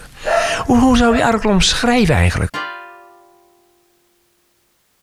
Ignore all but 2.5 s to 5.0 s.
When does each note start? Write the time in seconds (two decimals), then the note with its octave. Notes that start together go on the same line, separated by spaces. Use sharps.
2.54 F4 G4 B4 D5